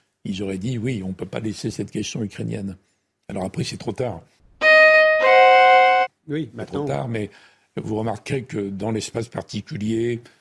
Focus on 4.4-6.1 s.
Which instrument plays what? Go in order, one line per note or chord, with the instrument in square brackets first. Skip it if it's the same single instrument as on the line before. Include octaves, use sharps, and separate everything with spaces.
[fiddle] D#5
C5 F#5